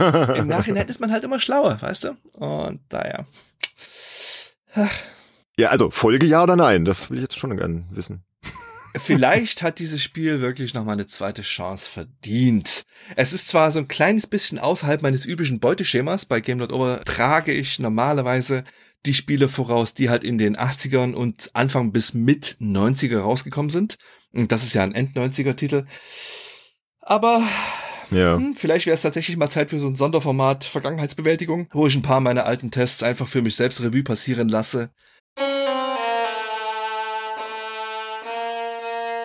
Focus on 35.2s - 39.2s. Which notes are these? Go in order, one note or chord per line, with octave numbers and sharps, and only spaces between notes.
C#4
C4
A#3
A3
A3
A#3
A#3